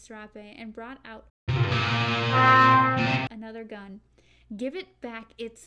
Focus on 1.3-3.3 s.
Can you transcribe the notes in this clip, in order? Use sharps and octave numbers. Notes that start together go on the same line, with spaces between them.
C3
A#2
G2
A#2
C4
A#2
C3